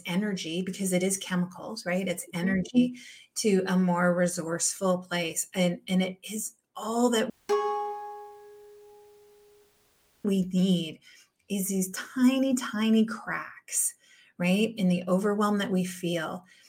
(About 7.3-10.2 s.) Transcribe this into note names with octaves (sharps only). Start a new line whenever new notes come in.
G#4 G#5 C#6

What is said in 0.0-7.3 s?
energy because it is chemicals right it's mm-hmm. energy to a more resourceful place and and it is all that